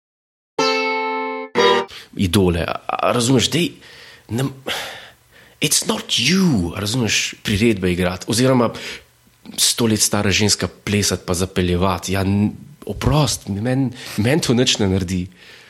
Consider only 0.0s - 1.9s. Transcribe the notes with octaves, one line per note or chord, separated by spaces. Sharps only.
C4 A4
A#2 G3 A#4